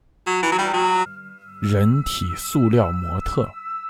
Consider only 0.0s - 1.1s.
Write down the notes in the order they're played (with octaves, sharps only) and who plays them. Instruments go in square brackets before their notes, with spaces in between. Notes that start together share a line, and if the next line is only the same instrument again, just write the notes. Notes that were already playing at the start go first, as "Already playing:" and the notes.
[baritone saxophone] F#3
E3
F#3
G3
F#3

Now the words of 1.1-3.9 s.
《人体塑料模特》